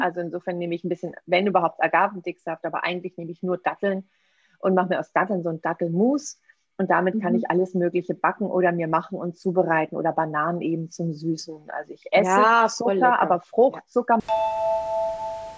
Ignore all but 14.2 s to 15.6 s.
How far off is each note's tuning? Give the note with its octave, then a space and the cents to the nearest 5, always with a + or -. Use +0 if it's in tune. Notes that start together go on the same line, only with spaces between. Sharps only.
E5 +0 A5 -5